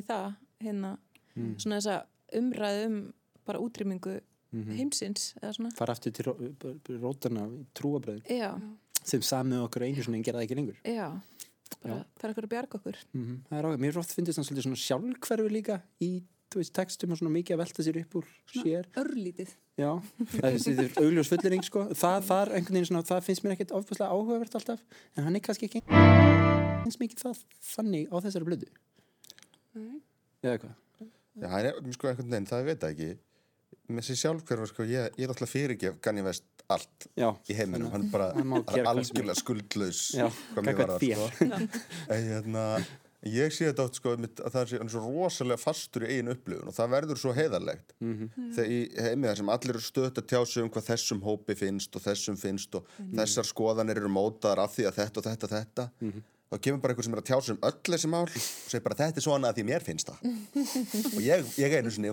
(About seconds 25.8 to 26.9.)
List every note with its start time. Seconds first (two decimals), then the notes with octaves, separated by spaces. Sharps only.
25.91 G2 E3 A#3 D4 E4
26.19 D4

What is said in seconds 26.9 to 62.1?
eins mikið það þannig á þessari blödu eða hvað? Já, hann er, sko, veginn, það veit það ekki með sér sjálfhverfa, sko, ég, ég er alltaf fyrirgef Ganni Vest allt Já, í heiminum, hann bara er. algjörlega skuldlaus hvað mér varðar, þér. sko. en hérna ég sé þetta oft, sko, mitt, að það er sé- hann er svo rosalega fastur í eigin upplifun og það verður svo heiðarlegt Mhm. þegar í heimi þar sem allir eru stöðt að tjá sig um hvað þessum hópi finnst og þessum finnst og Mhm. þessar skoðanir eru mótaðar af því að þetta og þetta og þetta Mhm. Þá kemur bara einhver sem er að tjá sig um öll þessi mál og segir bara þetta er svona að því mér finnst það. Og ég, ég einu sinni